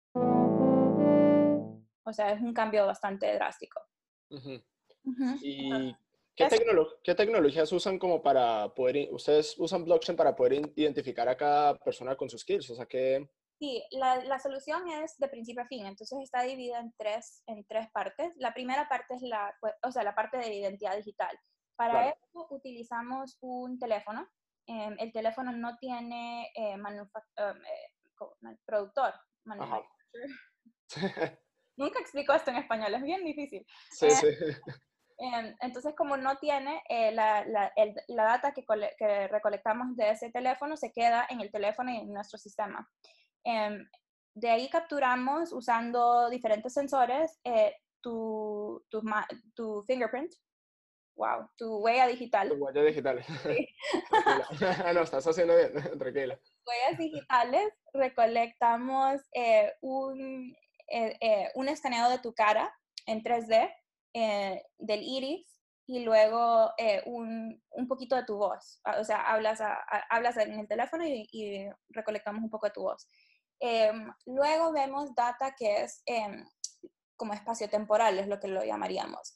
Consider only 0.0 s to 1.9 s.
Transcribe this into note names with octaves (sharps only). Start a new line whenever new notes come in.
A2 E3 G3 B3
C4
D4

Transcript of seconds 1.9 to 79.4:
O sea, es un cambio bastante drástico. ¿Y ¿Qué, ¿Qué, tecnologías usan como para poder, ustedes usan blockchain para poder identificar a cada persona con sus skills? O sea, que... Sí, la, la, solución es de principio a fin, entonces está dividida en tres, en tres partes. La primera parte es la, pues, o sea, la parte de identidad digital. Para eso utilizamos un teléfono. Em, el teléfono no tiene eh, em, eh, productor, Nunca explico esto en español, es bien difícil. Sí, eh, sí. Em, entonces, como no tiene eh, la, la, la, data que, que, recolectamos de ese teléfono, se queda en el teléfono y en nuestro sistema. Em, de ahí capturamos usando diferentes sensores eh, tu, tu, tu, fingerprint, wow, tu huella digital. Tu huella digital. Sí. no, estás haciendo bien, tranquila. Huellas digitales, recolectamos eh, un, un escaneo de tu cara en 3D eh, del iris y luego eh, un, un, poquito de tu voz. Ah, o sea, hablas, hablas en el teléfono y, recolectamos un poco de tu voz. Em, luego vemos data que es em, como espacio temporal, es lo que lo llamaríamos.